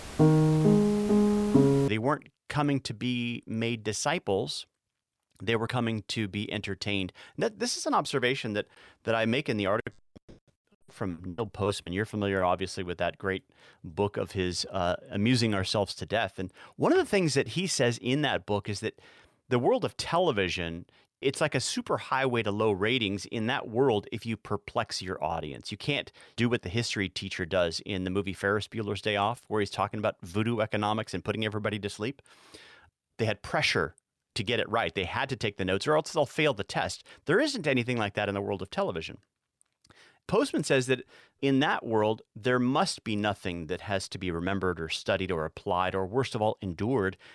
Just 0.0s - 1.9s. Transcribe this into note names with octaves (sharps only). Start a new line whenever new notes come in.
D#3
G#3
G#3
C#3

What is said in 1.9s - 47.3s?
They weren't coming to be made disciples. They were coming to be entertained. That, this is an observation that, that I make in the article from Neil Postman. You're familiar, obviously, with that great book of his, uh, Amusing Ourselves to Death. And one of the things that he says in that book is that the world of television it's like a super highway to low ratings in that world if you perplex your audience. You can't do what the history teacher does in the movie Ferris Bueller's Day Off, where he's talking about voodoo economics and putting everybody to sleep. They had pressure to get it right. They had to take the notes or else they'll fail the test. There isn't anything like that in the world of television. Postman says that in that world, there must be nothing that has to be remembered or studied or applied or, worst of all, endured.